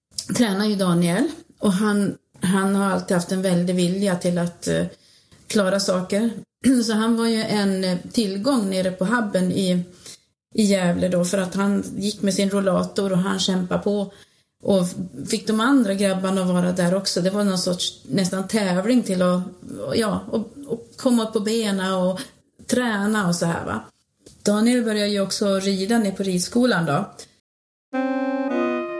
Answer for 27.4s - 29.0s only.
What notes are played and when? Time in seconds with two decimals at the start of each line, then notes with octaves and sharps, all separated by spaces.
27.94 C4 C#4
28.50 B3 F4 D#5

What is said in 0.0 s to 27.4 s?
tränar ju Daniel och han, han har alltid haft en väldig vilja till att eh, klara saker. Så han var ju en eh, tillgång nere på hubben i, i Gävle då för att han gick med sin rollator och han kämpade på. Och fick de andra grabbarna att vara där också. Det var någon sorts nästan tävling till att ja, och, och komma upp på benen och träna och så här va. Daniel började ju också rida ner på ridskolan då.